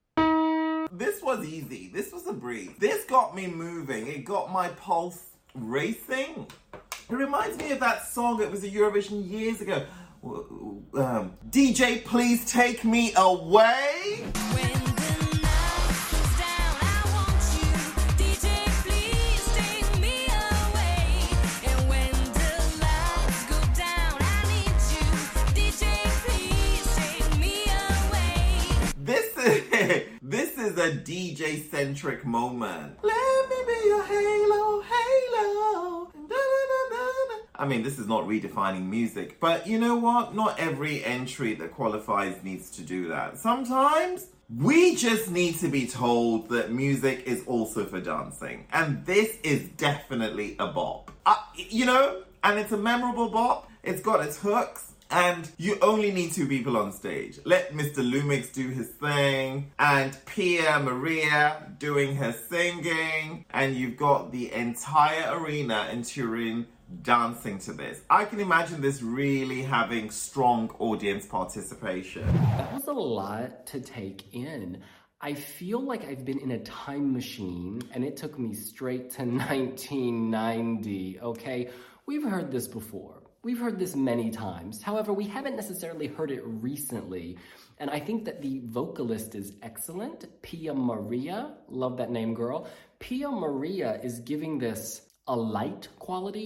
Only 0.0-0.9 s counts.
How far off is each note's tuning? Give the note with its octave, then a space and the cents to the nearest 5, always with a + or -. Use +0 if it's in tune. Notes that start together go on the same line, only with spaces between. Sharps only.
D#4 +35